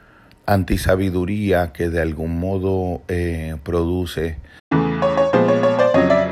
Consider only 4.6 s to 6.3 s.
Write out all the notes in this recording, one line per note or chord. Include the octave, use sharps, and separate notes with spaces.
E2 C#3 E3 A3
C#5
C#5
A#2 F3 G#3 B3 C5
C#5
C#5
C5 D5
F2 C#3 F#3 C#5 D#5
D5 E5